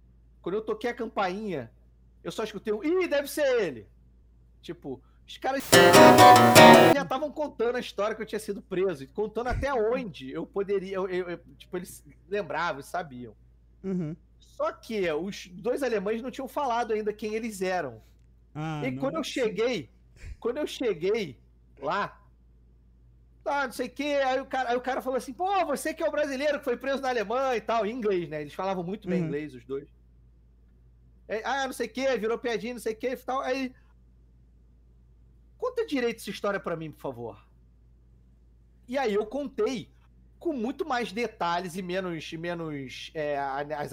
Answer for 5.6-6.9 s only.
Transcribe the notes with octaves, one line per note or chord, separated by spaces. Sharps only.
G2 F3
G2 C#3 G#3 B3 D#4 F#4
F#4 B4 C5 D5
A#2
D#3 F3 F#3 A#3
E3